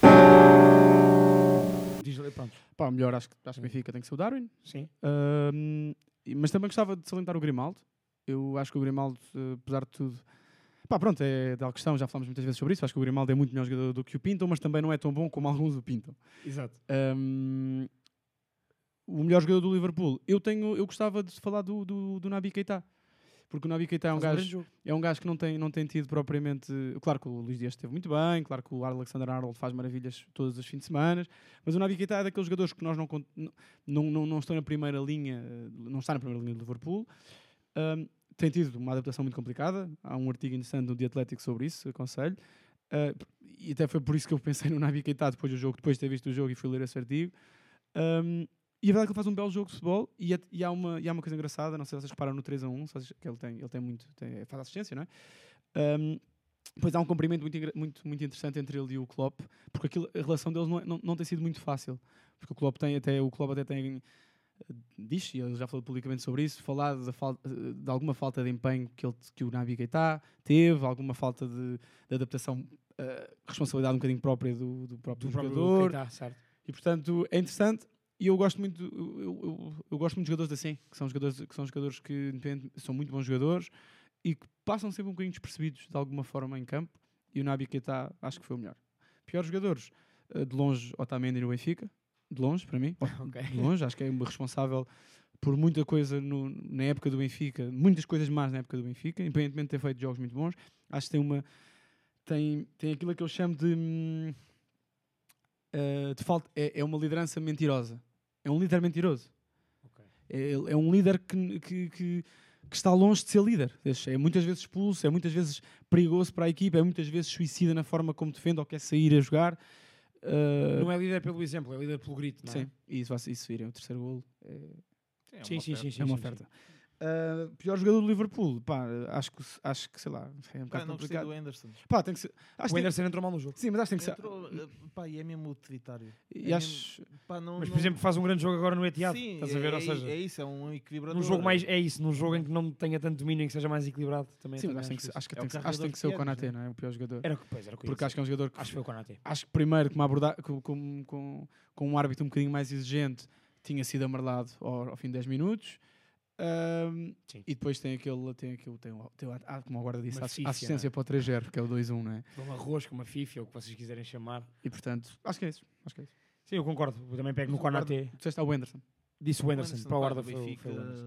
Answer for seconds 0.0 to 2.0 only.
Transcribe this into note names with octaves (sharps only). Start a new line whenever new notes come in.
C3 F#3 G#3 D4